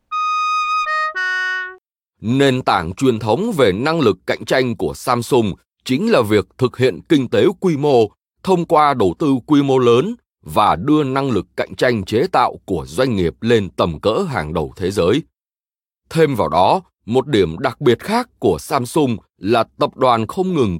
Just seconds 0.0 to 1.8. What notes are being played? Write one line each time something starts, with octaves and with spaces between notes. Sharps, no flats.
D#6
D#5
F#4